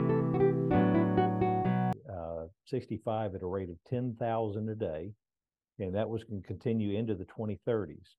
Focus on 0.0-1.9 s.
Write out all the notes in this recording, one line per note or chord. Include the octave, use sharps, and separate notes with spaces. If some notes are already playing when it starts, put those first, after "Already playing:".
Already playing: C3 E3 A3
A4
F#4
G4
A2 F#3 B3 D4 F#4
E4
F#4
F#4
B2 F#3 B3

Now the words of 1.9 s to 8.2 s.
uh, 65 at a rate of 10,000 a day, and that was going to continue into the 2030s.